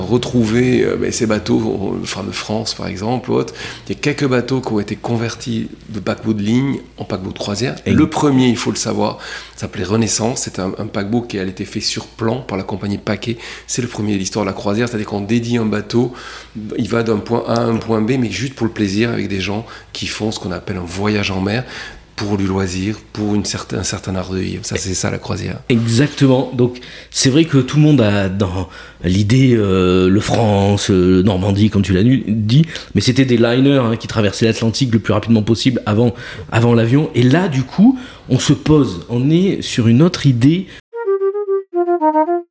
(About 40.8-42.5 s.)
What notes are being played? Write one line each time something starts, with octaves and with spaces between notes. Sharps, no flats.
A#4
G4
G4
G#4
G4
F4
F4
D#4
D#4
F4